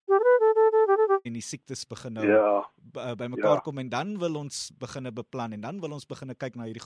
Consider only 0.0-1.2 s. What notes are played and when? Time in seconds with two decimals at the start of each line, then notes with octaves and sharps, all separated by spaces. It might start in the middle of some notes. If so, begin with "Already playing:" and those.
0.09 G4
0.20 A4
0.24 B4
0.40 A4
0.55 A4
0.72 A4
0.87 G4
0.97 A4
1.08 G4